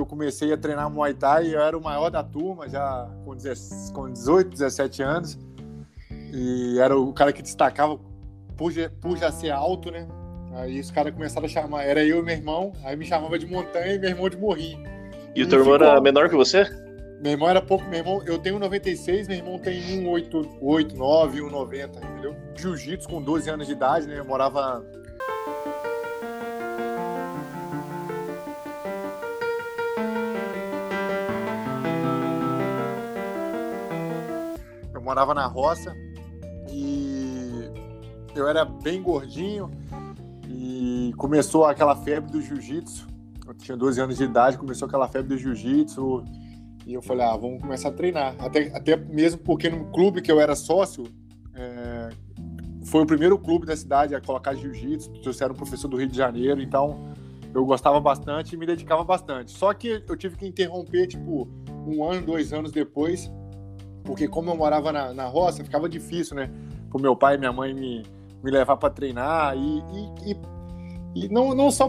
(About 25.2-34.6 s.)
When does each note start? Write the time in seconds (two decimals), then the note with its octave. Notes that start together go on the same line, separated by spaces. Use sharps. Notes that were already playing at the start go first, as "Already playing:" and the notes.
Already playing: C5
25.28 A4
25.47 D4
25.66 D4
25.84 A#4
26.03 A#4
26.22 A#3
26.41 A#3
26.60 F4
26.78 A#3
26.97 F3
27.15 C4
27.35 D3
27.53 F3
27.72 D3
27.91 F3
28.09 A4
28.28 D4
28.47 D4
28.66 D4
28.85 G3
29.04 D4
29.22 A#4
29.41 A#4
29.59 A#4
29.78 A#4
29.97 A3
30.15 A#4
30.35 G3
30.53 G3
30.72 D4
30.91 G3
31.09 G3
31.28 A2
31.47 A3
31.65 C3
31.84 E3
32.03 C3
32.22 E3
32.41 C3
32.60 G3
32.78 A#3
32.97 A#3
33.16 G3
33.35 E4
33.53 A#3
33.72 G3
33.91 E3
34.10 A#3
34.28 E4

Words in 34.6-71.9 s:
eu morava na roça e eu era bem gordinho e começou aquela febre do jiu-jitsu. Eu tinha 12 anos de idade, começou aquela febre do jiu-jitsu e eu falei, ah, vamos começar a treinar. Até, até mesmo porque no clube que eu era sócio, é, foi o primeiro clube da cidade a colocar jiu-jitsu, era um professor do Rio de Janeiro, então eu gostava bastante e me dedicava bastante. Só que eu tive que interromper, tipo, um ano, dois anos depois, porque como eu morava na, na roça, ficava difícil, né? Pro meu pai e minha mãe me, me levar para treinar e, e, e, e, não, não só